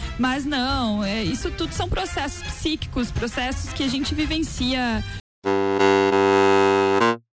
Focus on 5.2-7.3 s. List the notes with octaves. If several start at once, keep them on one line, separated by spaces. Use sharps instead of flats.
G2
G2
G2
A#2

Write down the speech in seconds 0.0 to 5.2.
Mas não, é, isso tudo são processos psíquicos, processos que a gente vivencia